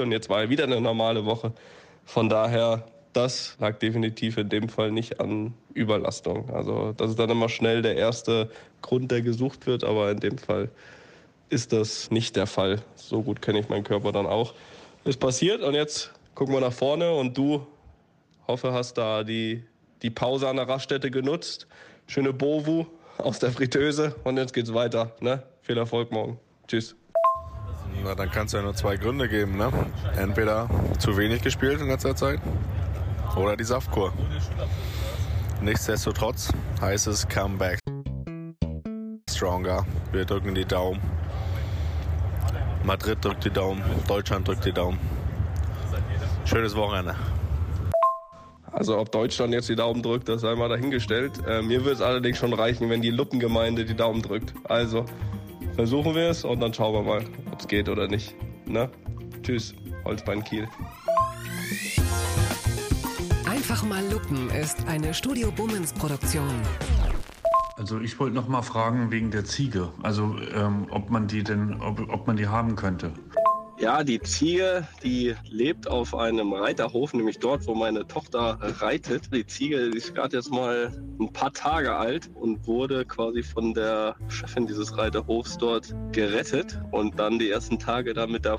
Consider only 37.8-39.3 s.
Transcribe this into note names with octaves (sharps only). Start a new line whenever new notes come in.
C#3
C2
E3
D#2
A3